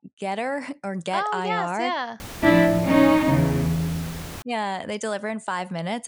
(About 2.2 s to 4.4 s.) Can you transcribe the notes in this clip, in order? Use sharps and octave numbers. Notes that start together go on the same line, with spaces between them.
A2 F3 D4 E4
C#4 D#4
E2 C#3 E3